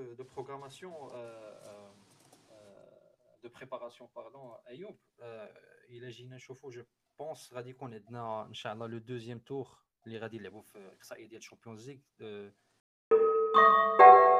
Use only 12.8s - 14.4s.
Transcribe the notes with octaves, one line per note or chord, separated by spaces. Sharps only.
A4
E5 C#6 D#6
G4 B4 D5 E5 F#5 A5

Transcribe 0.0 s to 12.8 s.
de programmation, euh, euh, euh, de préparation, pardon, Ayoub, euh, il a Gina Chauffo, je pense, غادي يكون عندنا ان شاء الله le deuxième tour اللي غادي يلعبوا في الاقصائيه ديال ال Champions League